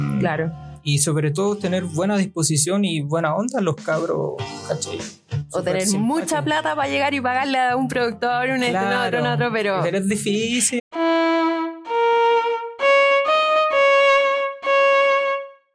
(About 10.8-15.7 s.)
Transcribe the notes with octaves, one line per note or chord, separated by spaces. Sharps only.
E4
A#4
C#5
D#5
C#5
C#5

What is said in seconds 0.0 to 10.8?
Claro. Y sobre todo tener buena disposición y buena onda los cabros, ¿cachai? O tener mucha plata para llegar y pagarle a un productor, un este, un otro, un otro, pero Pero es difícil.